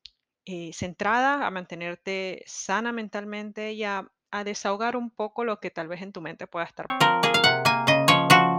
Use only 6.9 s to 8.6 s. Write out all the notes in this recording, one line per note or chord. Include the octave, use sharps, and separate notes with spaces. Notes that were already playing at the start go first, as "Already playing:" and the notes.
Already playing: C4 C#5
F3 A#4
A#3 G#4
F5
C3 F#5
A#3 G#5
C#3 D#5
F3 C#5
F3 F#4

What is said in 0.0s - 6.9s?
eh, centrada, a mantenerte sana mentalmente y a, a desahogar un poco lo que tal vez en tu mente pueda estar